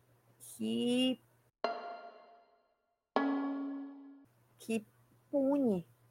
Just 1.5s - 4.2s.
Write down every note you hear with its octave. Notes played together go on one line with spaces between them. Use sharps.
F5
C#4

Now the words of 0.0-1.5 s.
que,